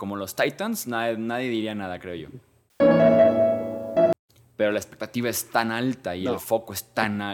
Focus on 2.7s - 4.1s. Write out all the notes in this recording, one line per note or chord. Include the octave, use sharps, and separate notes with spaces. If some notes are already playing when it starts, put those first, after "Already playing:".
E3 A#3 C#4 C#5
C#5
E5
E5
F3 E5